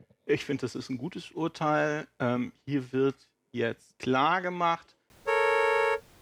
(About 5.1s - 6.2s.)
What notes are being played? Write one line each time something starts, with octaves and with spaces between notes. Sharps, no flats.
A4 A#4 C#5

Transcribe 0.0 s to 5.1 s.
Ich finde, das ist ein gutes Urteil. Ähm, hier wird jetzt klar gemacht,